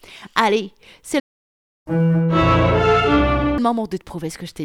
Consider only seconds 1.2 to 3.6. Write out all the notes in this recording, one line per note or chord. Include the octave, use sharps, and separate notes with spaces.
E3
A#1 F2 E4 C#5
A4 F5
C2 D4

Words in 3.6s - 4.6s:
le moment de te prouver ce que je t'ai